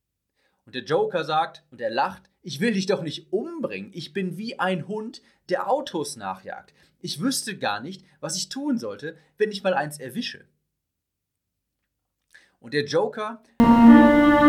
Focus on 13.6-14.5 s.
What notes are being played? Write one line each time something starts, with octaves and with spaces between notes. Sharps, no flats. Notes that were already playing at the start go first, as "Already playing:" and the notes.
Already playing: A#3
D4